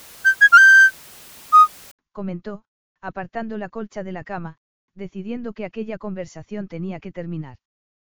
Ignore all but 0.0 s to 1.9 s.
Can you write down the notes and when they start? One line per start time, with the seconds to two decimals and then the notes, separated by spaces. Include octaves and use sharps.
0.25 G6
0.41 G#6
0.52 F6
0.57 G6
1.53 D#6